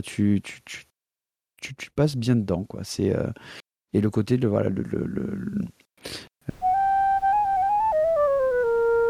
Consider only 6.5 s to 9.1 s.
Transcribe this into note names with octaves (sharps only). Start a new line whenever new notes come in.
F#5
G5
G5
G#5
G5
F#5
G5
G#5
A5
D#5
E5
D5
C#5
C5
B4
A#4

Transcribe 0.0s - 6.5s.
Tu, tu, tu, tu, passes bien dedans. Quoi. C'est, et le côté de voilà, le, le,